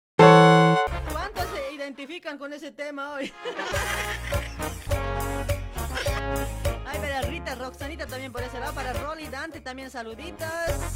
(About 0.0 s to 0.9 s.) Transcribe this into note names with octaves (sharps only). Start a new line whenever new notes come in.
E3 A4 C5 C#5 F#5 C6